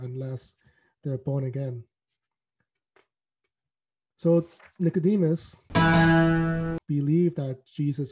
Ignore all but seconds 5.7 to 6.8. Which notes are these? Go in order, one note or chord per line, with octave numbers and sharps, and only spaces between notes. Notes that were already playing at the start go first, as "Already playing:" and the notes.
E3 E4
E3